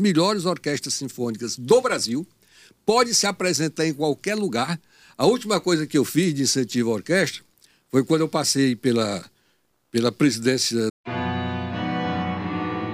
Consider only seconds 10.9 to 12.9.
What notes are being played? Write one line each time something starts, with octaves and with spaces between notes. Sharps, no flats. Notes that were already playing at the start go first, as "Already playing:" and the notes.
F#2 B2 F3 B3 F4
G#2 F3 B3 F#4 B4 D5
F#2
G#2 F3 G#3 B3 D4 F#4
G#2
A2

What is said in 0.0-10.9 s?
melhores orquestras sinfônicas do Brasil. Pode se apresentar em qualquer lugar. A última coisa que eu fiz de incentivo à orquestra foi quando eu passei pela, pela presidência